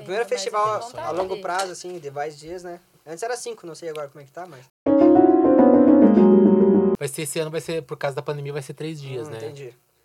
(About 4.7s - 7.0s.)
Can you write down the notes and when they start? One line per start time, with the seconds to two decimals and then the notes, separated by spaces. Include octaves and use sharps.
4.86 C#4 D#4
5.01 D#4 F4
5.15 E4 F#4
5.44 C4 D4
5.58 B3 C#4
5.74 C4 D4
5.88 C#4 D#4
6.02 G#3 A#3
6.17 F#3 G#3
6.32 G3
6.45 F#3
6.60 G3
6.74 F#3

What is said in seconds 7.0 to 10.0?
Vai ser esse ano, vai ser, por causa da pandemia, vai ser três dias, Hum, né? Entendi.